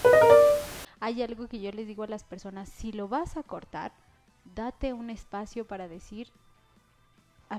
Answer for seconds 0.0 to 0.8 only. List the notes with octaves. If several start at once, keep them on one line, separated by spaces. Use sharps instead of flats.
B4
D#5
A#4
D5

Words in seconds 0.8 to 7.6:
hay algo que yo les digo a las personas, si lo vas a cortar, date un espacio para decir, a